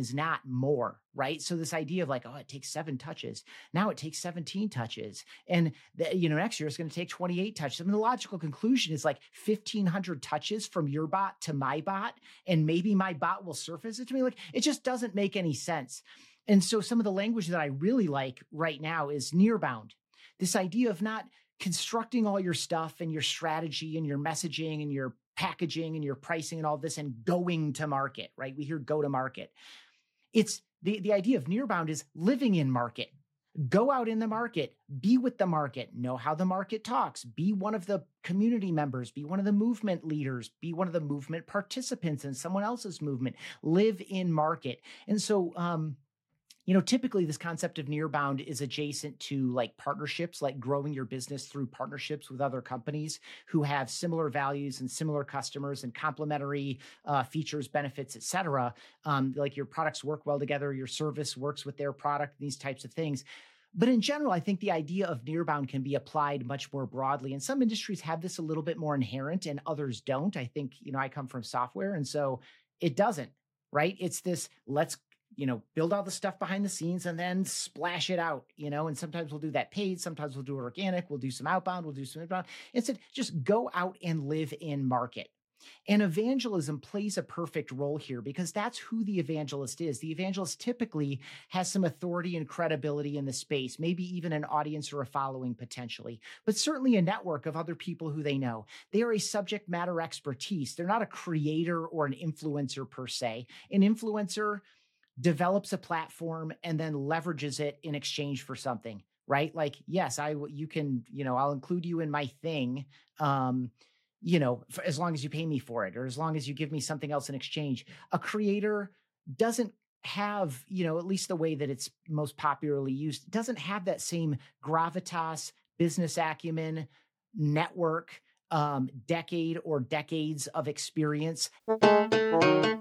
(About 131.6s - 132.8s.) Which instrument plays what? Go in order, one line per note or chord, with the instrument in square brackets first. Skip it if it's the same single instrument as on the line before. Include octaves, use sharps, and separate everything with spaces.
[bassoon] A3
[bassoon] G#3 [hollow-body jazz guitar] A3 A4
[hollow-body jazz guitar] A3 A4
[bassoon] E3
[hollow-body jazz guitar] D#3 D#4 [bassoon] F#3
[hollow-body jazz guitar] A3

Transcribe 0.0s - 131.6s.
is not more, right? So this idea of like, oh, it takes seven touches. Now it takes 17 touches. And, the, you know, next year it's going to take 28 touches. I mean, the logical conclusion is like 1500 touches from your bot to my bot. And maybe my bot will surface it to me. Like it just doesn't make any sense. And so some of the language that I really like right now is near bound. This idea of not constructing all your stuff and your strategy and your messaging and your packaging and your pricing and all this and going to market, right? We hear go to market. It's the, the idea of nearbound is living in market. Go out in the market, be with the market, know how the market talks, be one of the community members, be one of the movement leaders, be one of the movement participants in someone else's movement, live in market. And so, um, you know, typically this concept of nearbound is adjacent to like partnerships, like growing your business through partnerships with other companies who have similar values and similar customers and complementary uh, features, benefits, et cetera. Um, like your products work well together, your service works with their product, these types of things. But in general, I think the idea of nearbound can be applied much more broadly. And some industries have this a little bit more inherent and others don't. I think, you know, I come from software and so it doesn't, right? It's this let's you know, build all the stuff behind the scenes and then splash it out, you know, and sometimes we'll do that paid, sometimes we'll do it organic, we'll do some outbound, we'll do some inbound. Instead, just go out and live in market. And evangelism plays a perfect role here because that's who the evangelist is. The evangelist typically has some authority and credibility in the space, maybe even an audience or a following potentially, but certainly a network of other people who they know. They are a subject matter expertise. They're not a creator or an influencer per se. An influencer, develops a platform and then leverages it in exchange for something right? Like yes i you can you know i'll include you in my thing um you know for, as long as you pay me for it or as long as you give me something else in exchange. A creator doesn't have you know at least the way that it's most popularly used doesn't have that same gravitas business acumen network um, decade or decades of experience